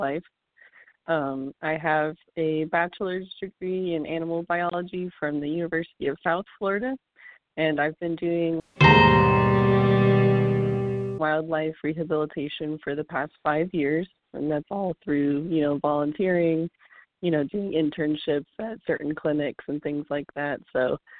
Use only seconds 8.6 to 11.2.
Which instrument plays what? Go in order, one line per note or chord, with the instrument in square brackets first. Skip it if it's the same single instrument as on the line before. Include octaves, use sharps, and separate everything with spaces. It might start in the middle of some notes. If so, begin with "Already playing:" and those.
[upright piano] D#2 G#2 [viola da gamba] B2 G3 [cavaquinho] C5 A#5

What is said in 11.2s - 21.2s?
wildlife rehabilitation for the past five years, and that's all through you know volunteering, you know doing internships at certain clinics and things like that. So